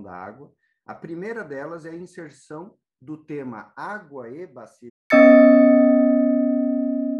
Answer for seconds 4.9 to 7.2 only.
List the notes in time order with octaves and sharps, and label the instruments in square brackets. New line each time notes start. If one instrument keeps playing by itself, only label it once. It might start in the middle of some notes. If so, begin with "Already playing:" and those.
[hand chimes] B3 C#4 D#5 E6 A6 C#7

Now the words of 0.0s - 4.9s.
da água. A primeira delas é a inserção do tema água e bacia